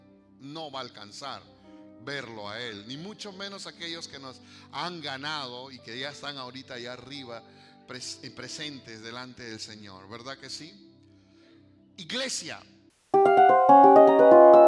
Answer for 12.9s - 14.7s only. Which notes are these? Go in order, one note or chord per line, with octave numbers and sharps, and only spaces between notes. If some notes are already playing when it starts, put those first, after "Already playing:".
G4
F5
F#5
C5
C#4
G4
D#5
A#5
B4
F4
E6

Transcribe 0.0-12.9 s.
no va a alcanzar verlo a Él, ni mucho menos aquellos que nos han ganado y que ya están ahorita allá arriba presentes delante del Señor, ¿verdad que sí? Iglesia,